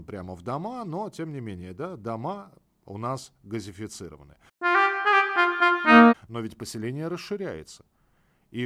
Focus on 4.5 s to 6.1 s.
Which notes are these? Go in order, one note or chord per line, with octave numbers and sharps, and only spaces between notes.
F4
G4
G#4
G4
F4
F4
A#3 D#4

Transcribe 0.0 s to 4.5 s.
прямо в дома, но тем не менее, да, дома у нас газифицированы.